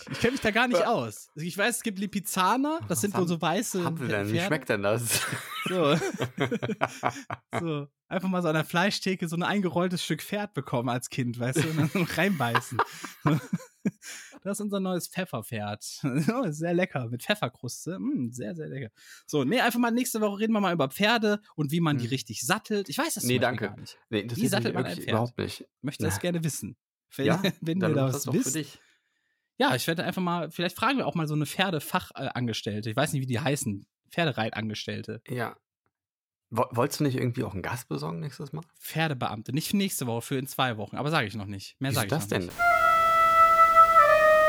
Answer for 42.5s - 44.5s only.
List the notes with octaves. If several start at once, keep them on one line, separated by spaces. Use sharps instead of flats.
F5
E5
D5
D#5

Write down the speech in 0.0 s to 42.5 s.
Ich kenne mich da gar nicht aus. Ich weiß, es gibt Lipizzaner, das sind wohl so weiße. Haben sie denn? Wie schmeckt denn das? So. so. Einfach mal so an der Fleischtheke so ein eingerolltes Stück Pferd bekommen als Kind, weißt du, und dann reinbeißen. Das ist unser neues Pfefferpferd. sehr lecker. Mit Pfefferkruste. Mm, sehr, sehr lecker. So, nee, einfach mal nächste Woche reden wir mal über Pferde und wie man hm. die richtig sattelt. Ich weiß das nee, danke. gar nicht. Nee, wie sattelt man ein Pferd? Überhaupt nicht. Möchte das gerne wissen. Wenn, ja, wenn du das wisst. Ja, ich werde einfach mal, vielleicht fragen wir auch mal so eine Pferdefachangestellte. Ich weiß nicht, wie die heißen. Pferdereitangestellte. Ja. Wolltest du nicht irgendwie auch einen Gast besorgen nächstes Mal? Pferdebeamte. Nicht für nächste Woche, für in zwei Wochen. Aber sage ich noch nicht. Mehr sage ich das denn? Nicht.